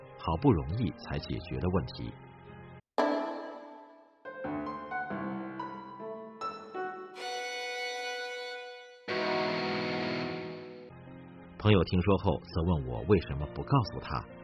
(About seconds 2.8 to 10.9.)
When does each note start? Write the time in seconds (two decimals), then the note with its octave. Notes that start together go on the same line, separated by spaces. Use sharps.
2.98 D4 E4
4.25 C5
4.44 D2
4.66 C6
4.91 F#5
5.10 C2
5.59 B5
6.00 A3
6.41 E6
6.74 F#4
7.16 B4 F#5
9.09 E2 G#2 D#4 F#4 B4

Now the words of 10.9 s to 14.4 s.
朋友听说后，则问我为什么不告诉他，